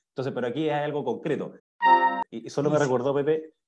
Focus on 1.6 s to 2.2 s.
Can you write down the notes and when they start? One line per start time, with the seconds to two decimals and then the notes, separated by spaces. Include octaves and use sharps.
1.82 G3 C4 F4 A#5